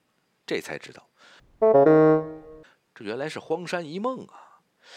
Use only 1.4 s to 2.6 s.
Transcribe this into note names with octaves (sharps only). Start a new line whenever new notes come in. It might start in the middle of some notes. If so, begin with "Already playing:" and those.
A3
C#3
D#3